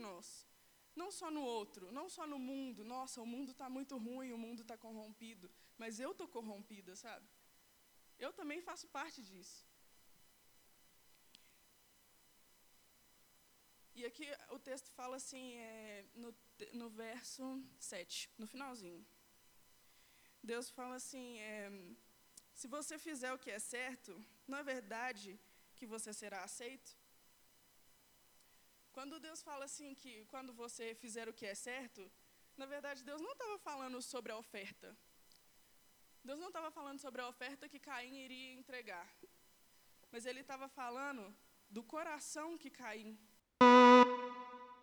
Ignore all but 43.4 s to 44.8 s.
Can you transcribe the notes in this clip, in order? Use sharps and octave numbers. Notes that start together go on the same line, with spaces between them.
B3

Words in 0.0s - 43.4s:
nós. Não só no outro, não só no mundo. Nossa, o mundo está muito ruim, o mundo está corrompido. Mas eu estou corrompida, sabe? Eu também faço parte disso. E aqui o texto fala assim, é, no, no verso 7, no finalzinho. Deus fala assim: é, se você fizer o que é certo, não é verdade que você será aceito? Quando Deus fala assim que quando você fizer o que é certo, na verdade, Deus não estava falando sobre a oferta. Deus não estava falando sobre a oferta que Caim iria entregar. Mas ele estava falando do coração que Caim